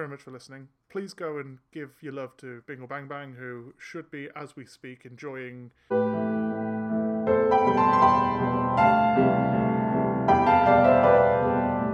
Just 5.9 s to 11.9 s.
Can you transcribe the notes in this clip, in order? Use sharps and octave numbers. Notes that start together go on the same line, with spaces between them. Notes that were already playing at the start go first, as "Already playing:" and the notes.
Already playing: A2 G4 B4
E3 A3
A2
E3 A3
E2 A4 C5
G5 B5
B2 G3 B5
A5 C6
C6
E2 G5 B5
B2 G3
D2 F5 A5
C3 E3 G3
D2
C3 E3 G3
E2 G5 B5
F5 A5
B2 G3 D5 F5
C5 E5
E2 B4 D5
B2 G3
A2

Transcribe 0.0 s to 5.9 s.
very much for listening. Please go and give your love to Bingle Bang Bang, who should be, as we speak, enjoying